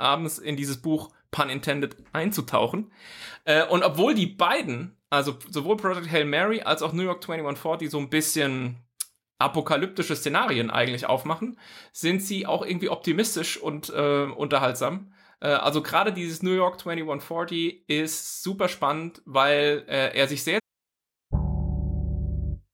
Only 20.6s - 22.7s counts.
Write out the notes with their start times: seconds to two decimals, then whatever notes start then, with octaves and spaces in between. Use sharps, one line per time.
21.32 G1 C#2 D3 F#3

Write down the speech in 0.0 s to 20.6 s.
abends in dieses Buch Pun Intended einzutauchen. Äh, und obwohl die beiden, also sowohl Project Hail Mary als auch New York 2140 so ein bisschen apokalyptische Szenarien eigentlich aufmachen, sind sie auch irgendwie optimistisch und äh, unterhaltsam. Äh, also gerade dieses New York 2140 ist super spannend, weil äh, er sich sehr,